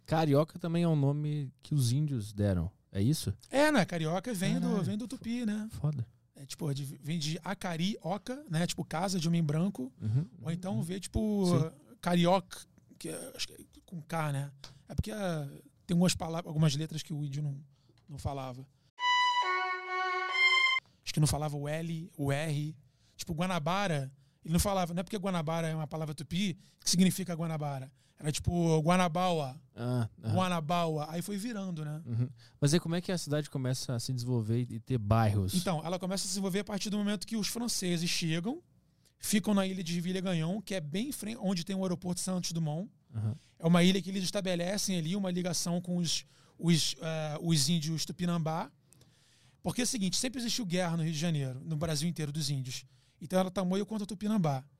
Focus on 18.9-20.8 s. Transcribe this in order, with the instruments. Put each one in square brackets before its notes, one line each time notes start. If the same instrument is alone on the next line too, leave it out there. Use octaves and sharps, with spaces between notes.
[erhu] B5
F#4
F#4
C6